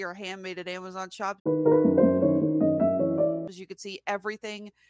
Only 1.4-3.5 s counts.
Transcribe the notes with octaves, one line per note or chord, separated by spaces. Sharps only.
D#3 B4
D#3 A#4
B4
F#2
C5
F#2
D#3 C#5
D#3
F#2 D#5
F#2 E5
E3 C#5
E3 D5